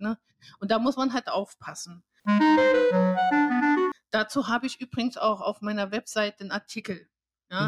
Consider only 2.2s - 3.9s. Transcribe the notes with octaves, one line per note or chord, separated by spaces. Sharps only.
G#3
D#4
C5
B4
F#3
F#5
D4
B3
D4
F#4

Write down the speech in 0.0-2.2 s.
Mhm. Ne? Und da muss man halt aufpassen.